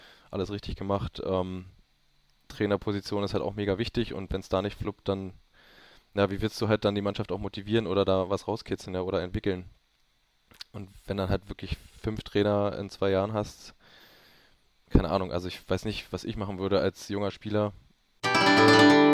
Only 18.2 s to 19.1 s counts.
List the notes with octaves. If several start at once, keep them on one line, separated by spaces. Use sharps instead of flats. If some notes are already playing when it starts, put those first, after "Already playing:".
B2 G4
E4
G3
D4
A2 E4
D4
G3
D4
D3